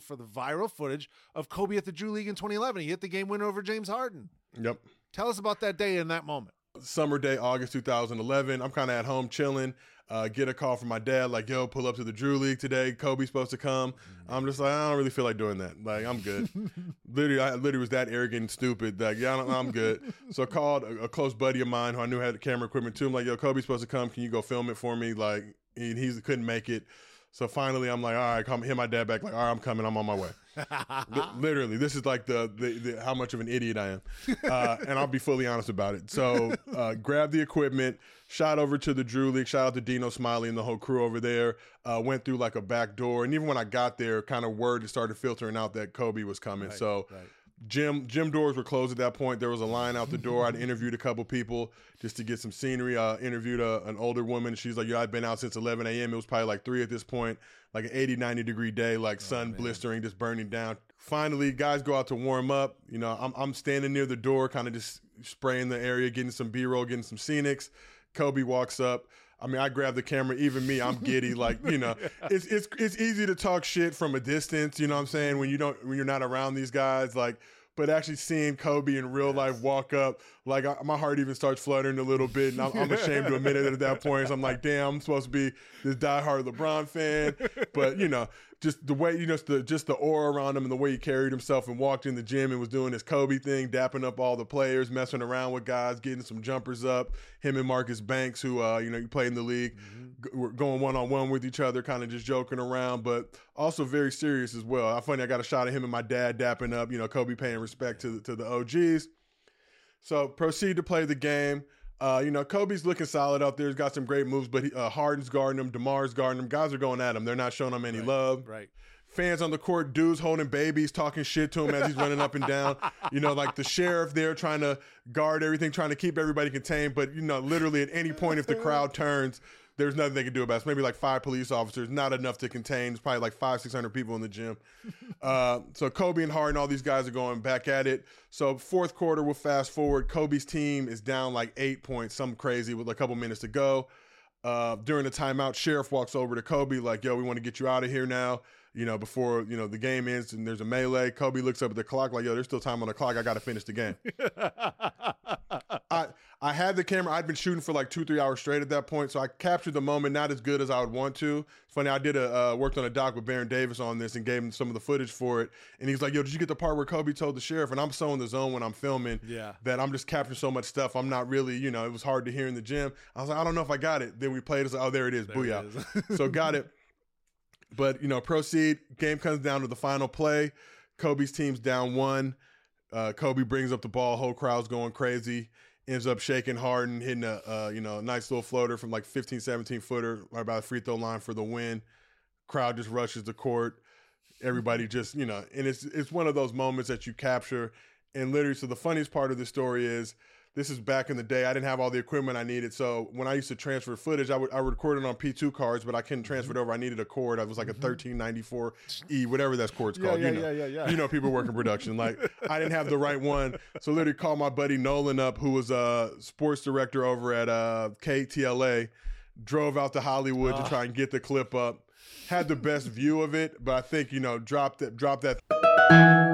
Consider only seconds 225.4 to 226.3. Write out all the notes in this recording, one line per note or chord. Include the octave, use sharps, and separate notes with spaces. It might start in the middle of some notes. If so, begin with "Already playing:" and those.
Already playing: C#5
D#5
E5
F#5
E3 G#5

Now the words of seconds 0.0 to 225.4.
for the viral footage of Kobe at the Drew League in 2011. He hit the game winner over James Harden. Yep. Tell us about that day and that moment. Summer day, August 2011. I'm kind of at home chilling. Uh, get a call from my dad, like, yo, pull up to the Drew League today. Kobe's supposed to come. I'm just like, I don't really feel like doing that. Like, I'm good. literally, I literally was that arrogant and stupid. Like, yeah, I don't- I'm good. So I called a, a close buddy of mine who I knew had the camera equipment too. I'm like, yo, Kobe's supposed to come. Can you go film it for me? Like, he, he couldn't make it. So finally, I'm like, all right, come hit my dad back. Like, all right, I'm coming. I'm on my way. Li- literally, this is like the, the, the how much of an idiot I am, uh, and I'll be fully honest about it. So, uh, grabbed the equipment, shot over to the Drew League. Shout out to Dino Smiley and the whole crew over there. Uh, went through like a back door, and even when I got there, kind of word started filtering out that Kobe was coming. so. right. Gym gym doors were closed at that point. There was a line out the door. I'd interviewed a couple people just to get some scenery. I interviewed a, an older woman. She's like, "Yeah, I've been out since 11 a.m. It was probably like three at this point, like an 80, 90 degree day, like oh, sun blistering, just burning down." Finally, guys go out to warm up. You know, I'm I'm standing near the door, kind of just spraying the area, getting some B roll, getting some scenics. Kobe walks up. I mean, I grab the camera. Even me, I'm giddy. Like you know, it's it's it's easy to talk shit from a distance. You know what I'm saying? When you don't, when you're not around these guys, like. But actually seeing Kobe in real life walk up, like I, my heart even starts fluttering a little bit, and I'm, I'm ashamed to admit it at that point. So I'm like, damn, I'm supposed to be this diehard LeBron fan, but you know, just the way you know, just the just the aura around him and the way he carried himself and walked in the gym and was doing his Kobe thing, dapping up all the players, messing around with guys, getting some jumpers up. Him and Marcus Banks, who uh, you know, you played in the league, g- were going one on one with each other, kind of just joking around, but also very serious as well. I funny, I got a shot of him and my dad dapping up. You know, Kobe paying respect to to the OGs. So proceed to play the game. Uh, you know, Kobe's looking solid out there. He's got some great moves, but he, uh, Harden's guarding him, Demar's guarding him. Guys are going at him. They're not showing him any love. Right. Fans on the court, dudes holding babies, talking shit to him as he's running up and down. You know, like the sheriff there trying to guard everything, trying to keep everybody contained. But, you know, literally at any point, if the crowd turns, there's nothing they can do about it. It's maybe like five police officers, not enough to contain. It's probably like five, 600 people in the gym. Uh, so Kobe and Harden, and all these guys are going back at it. So fourth quarter, we'll fast forward. Kobe's team is down like eight points, some crazy with a couple minutes to go. Uh, during the timeout, sheriff walks over to Kobe like, "Yo, we want to get you out of here now." You know, before you know the game ends and there's a melee. Kobe looks up at the clock like, "Yo, there's still time on the clock. I got to finish the game." I I had the camera. I'd been shooting for like two three hours straight at that point, so I captured the moment not as good as I would want to. It's funny. I did a uh, worked on a doc with Baron Davis on this and gave him some of the footage for it. And he's like, "Yo, did you get the part where Kobe told the sheriff?" And I'm so in the zone when I'm filming Yeah. that I'm just capturing so much stuff. I'm not really, you know, it was hard to hear in the gym. I was like, I don't know if I got it. Then we played. It's like, oh, there it is. Booyah. so got it. But you know, proceed. Game comes down to the final play. Kobe's team's down one. Uh, Kobe brings up the ball. Whole crowd's going crazy. Ends up shaking Harden, hitting a uh, you know nice little floater from like 15, 17 footer right by the free throw line for the win. Crowd just rushes the court. Everybody just you know, and it's it's one of those moments that you capture. And literally, so the funniest part of the story is this is back in the day. I didn't have all the equipment I needed. So when I used to transfer footage, I would I would record it on P2 cards, but I couldn't transfer it over. I needed a cord. I was like a 1394E, whatever that cord's called. Mm-hmm. yeah, you know, yeah, yeah, yeah. You know, people working production. Like I didn't have the right one. So literally called my buddy Nolan up, who was a sports director over at uh, KTLA, drove out to Hollywood Ah. to try and get the clip up. Had the best view of it, but I think you know dropped that dropped that